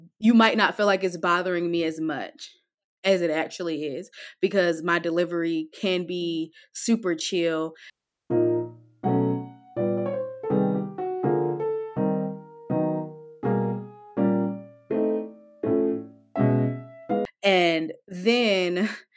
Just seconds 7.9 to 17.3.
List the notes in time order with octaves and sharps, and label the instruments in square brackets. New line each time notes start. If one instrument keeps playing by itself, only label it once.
[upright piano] A#2 F3 A#3 D#4
B2 F#3 A3 C#4 F#5
A#2 G3 B3 D5
D5
C#5
C5
A4
C3 D#3 G3 B3 G#4
G4
F#4
D3 F3 A#3 G#4
A4
D#3 G3 C4 D#4 A#4
D#3 F#3 B3 D#4
B2 G3 A#3 G#4
A#2 G3 A#3 C#4 D5
E3 A3 C4 D#4
A2 F3 A3 C#4
B2 G#3 C#4 E5
E3 G#3 B3 F5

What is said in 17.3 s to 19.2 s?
And then